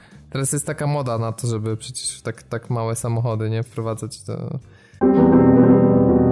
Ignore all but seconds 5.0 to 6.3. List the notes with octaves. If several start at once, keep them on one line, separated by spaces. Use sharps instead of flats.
G3 C4
E2 B3
B2 C4
E2
B3
G3 C4
B2
E2
B2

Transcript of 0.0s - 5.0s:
teraz jest taka moda na to, żeby przecież tak, tak małe samochody, nie, wprowadzać do...